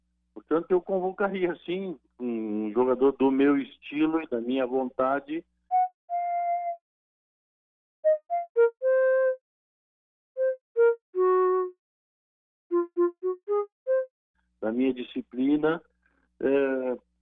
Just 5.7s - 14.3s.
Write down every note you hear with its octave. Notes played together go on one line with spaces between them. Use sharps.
F#5
F5
D#5
F5
A#4
C5
C5
A#4
F#4
F4
F4
F#4
G#4
C5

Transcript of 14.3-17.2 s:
da minha disciplina, é,